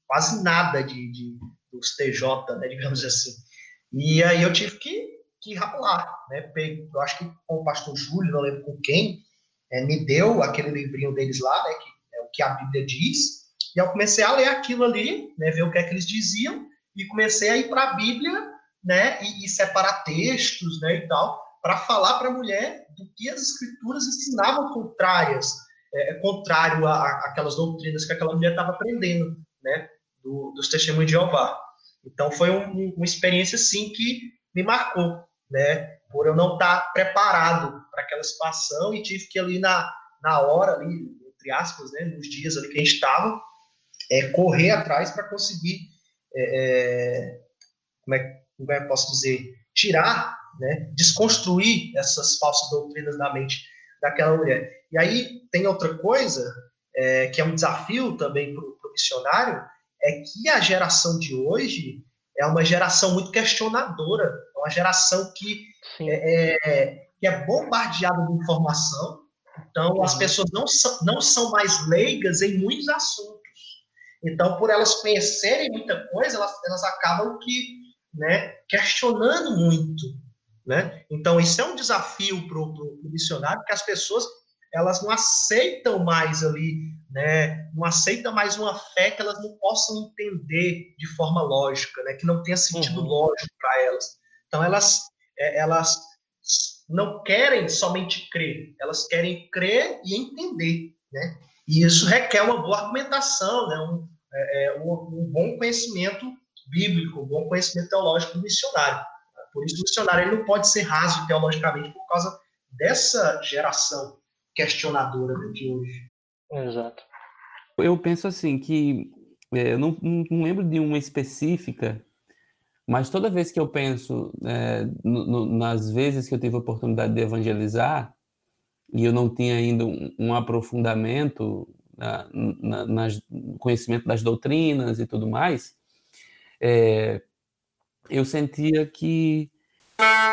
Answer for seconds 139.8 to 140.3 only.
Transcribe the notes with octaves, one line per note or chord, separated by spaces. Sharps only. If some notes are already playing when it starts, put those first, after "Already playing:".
A3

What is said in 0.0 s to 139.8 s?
Quase nada de, de dos TJ, né? Digamos assim. E aí eu tive que que ralar, né? Eu acho que com o pastor Júlio, não lembro com quem, é, me deu aquele livrinho deles lá, né? Que que a Bíblia diz, E eu comecei a ler aquilo ali, né, ver o que é que eles diziam, e comecei a ir para a Bíblia, né, e, e, separar textos, né, e tal, para falar para a mulher do que as escrituras ensinavam contrárias, é, é contrário aquelas doutrinas que aquela mulher estava aprendendo, né, do, dos testemunhos de Jeová. Então foi um, uma experiência assim que me marcou, né, por eu não estar tá preparado para aquela situação e tive que ali na, na hora ali, entre aspas, né, nos dias ali que a gente estava, é, correr atrás para conseguir, é, é, como, é, como é que eu posso dizer, tirar, né, desconstruir essas falsas doutrinas da mente daquela mulher. E aí tem outra coisa, é, que é um desafio também para o missionário, é que a geração de hoje é uma geração muito questionadora, é uma geração que é, é, que é bombardeada de informação, então as pessoas não são, não são mais leigas em muitos assuntos. Então, por elas conhecerem muita coisa, elas, elas acabam que né, questionando muito. Né? Então, isso é um desafio para o missionário, porque as pessoas elas não aceitam mais ali, né? Não aceitam mais uma fé que elas não possam entender de forma lógica, né? Que não tenha sentido uhum. lógico para elas. Então elas é, elas não querem somente crer, elas querem crer e entender, né? E isso requer uma boa argumentação, né? Um, é, é um, um bom conhecimento bíblico, um bom conhecimento teológico do missionário. Por isso o missionário ele não pode ser raso teologicamente por causa dessa geração questionadora de hoje. Exato. Eu penso assim que é, eu não, não, lembro de uma específica, mas toda vez que eu penso é, no, no, nas vezes que eu tive a oportunidade de evangelizar e eu não tinha ainda um, um aprofundamento na, na, nas, conhecimento das doutrinas e tudo mais, é, eu sentia que